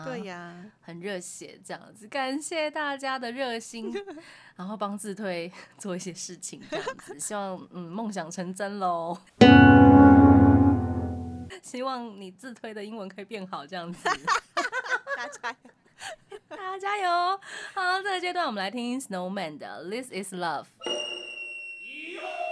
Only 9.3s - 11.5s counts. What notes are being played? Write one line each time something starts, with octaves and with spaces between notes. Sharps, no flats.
F2 G#2 C3 B3 C#4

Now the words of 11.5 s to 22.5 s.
希望你自推的英文可以变好这样子，大家大家加油！好，这个阶段我们来听 Snowman 的《This Is Love》。